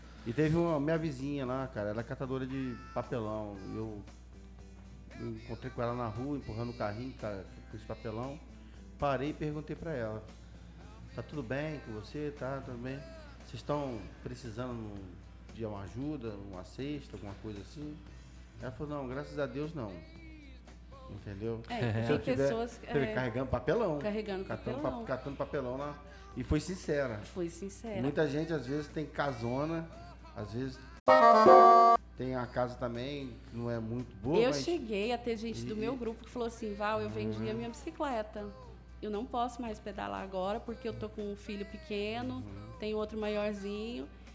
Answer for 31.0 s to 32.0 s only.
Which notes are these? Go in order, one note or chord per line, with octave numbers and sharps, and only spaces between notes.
C4 C5 D#5 A#5 C#6
A#3
A3
A#3 F#4 C5 F#5